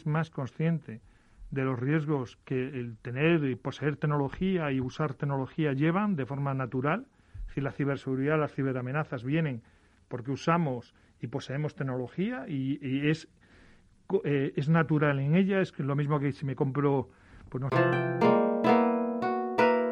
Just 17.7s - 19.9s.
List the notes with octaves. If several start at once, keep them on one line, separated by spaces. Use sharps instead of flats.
C3 E3 F3
G5
G3 G#3 A#3
A#3 B3 E4
F#4
A#3 E4 A#4 B4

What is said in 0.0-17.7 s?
más consciente de los riesgos que el tener y poseer tecnología y usar tecnología llevan de forma natural si la ciberseguridad, las ciberamenazas vienen porque usamos y poseemos tecnología y, es, eh, es natural en ella, es lo mismo que si me compro, pues no